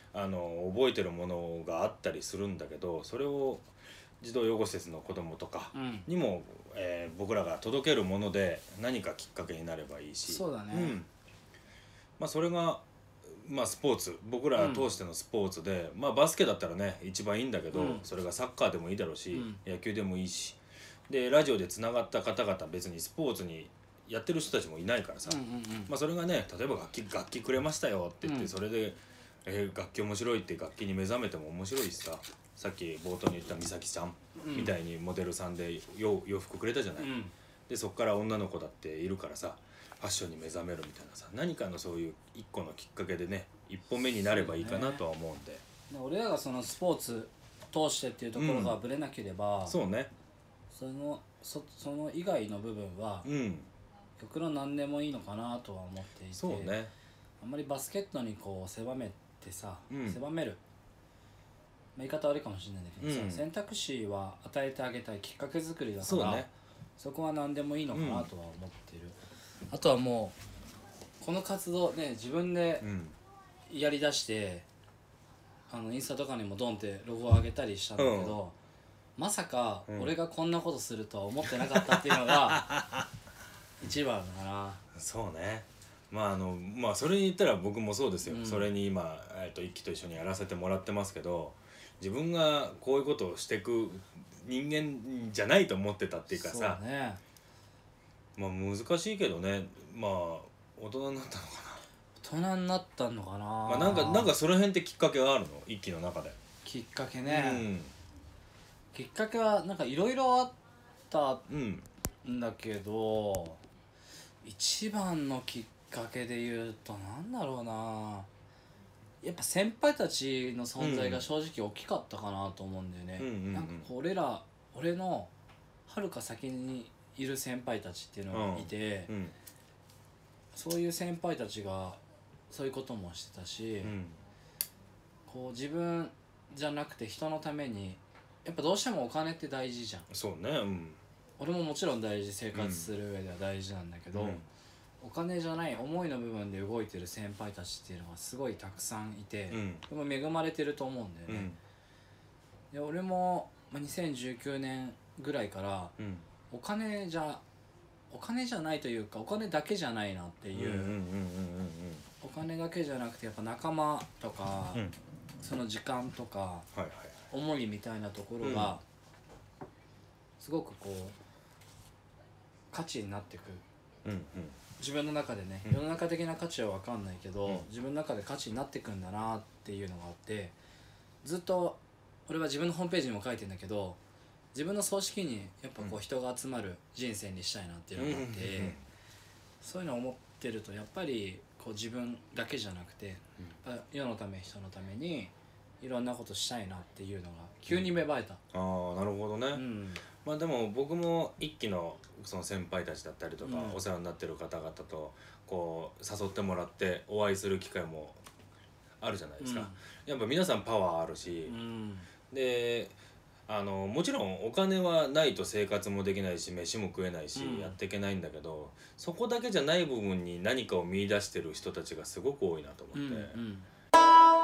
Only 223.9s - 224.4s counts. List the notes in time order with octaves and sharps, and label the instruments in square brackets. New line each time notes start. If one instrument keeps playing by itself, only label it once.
[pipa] E4